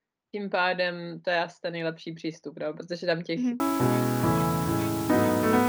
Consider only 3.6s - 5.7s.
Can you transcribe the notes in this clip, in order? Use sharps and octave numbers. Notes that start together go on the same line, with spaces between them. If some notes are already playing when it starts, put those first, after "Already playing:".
Already playing: C#4 E4
B2 G#3
E2 C#3 E3 A3 C#4 E4
A2 G#3
G#2 F#3 A3 B3 D#4
A3
B3